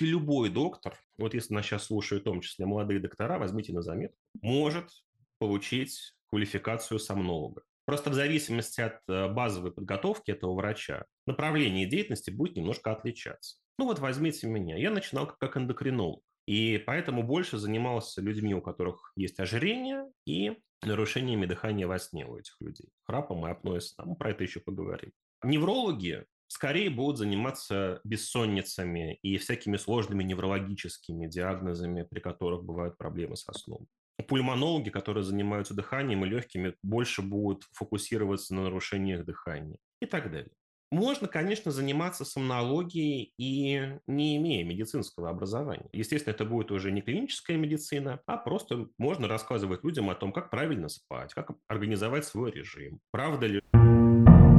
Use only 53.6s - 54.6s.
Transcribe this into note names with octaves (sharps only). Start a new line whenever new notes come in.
A#2
F1 D#3 F3 A#3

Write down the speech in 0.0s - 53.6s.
любой доктор, вот если нас сейчас слушают в том числе молодые доктора, возьмите на заметку, может получить квалификацию сомнолога. Просто в зависимости от э, базовой подготовки этого врача направление деятельности будет немножко отличаться. Ну вот возьмите меня. Я начинал как эндокринолог. И поэтому больше занимался людьми, у которых есть ожирение и нарушениями дыхания во сне у этих людей. Храпом и апноэ сна. Мы про это еще поговорим. Неврологи скорее будут заниматься бессонницами и всякими сложными неврологическими диагнозами, при которых бывают проблемы со сном. Пульмонологи, которые занимаются дыханием и легкими, больше будут фокусироваться на нарушениях дыхания и так далее. Можно, конечно, заниматься сомнологией и не имея медицинского образования. Естественно, это будет уже не клиническая медицина, а просто можно рассказывать людям о том, как правильно спать, как организовать свой режим. Правда ли,